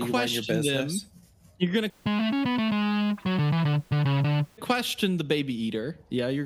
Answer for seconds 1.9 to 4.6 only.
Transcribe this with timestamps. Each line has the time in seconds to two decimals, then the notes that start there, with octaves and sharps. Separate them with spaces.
2.06 G#3
2.19 A3
2.33 C#4
2.45 B3
2.58 A3
2.72 G#3
3.26 F#3
3.39 D3
3.52 E3
3.65 D3
3.92 D3
4.05 C#3
4.24 D3